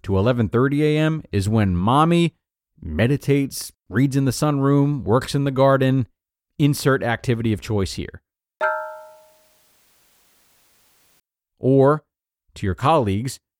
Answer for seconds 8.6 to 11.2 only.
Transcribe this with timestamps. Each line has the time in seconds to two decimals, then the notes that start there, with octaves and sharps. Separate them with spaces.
8.61 D#5 A5 A#5 E6 F6 G6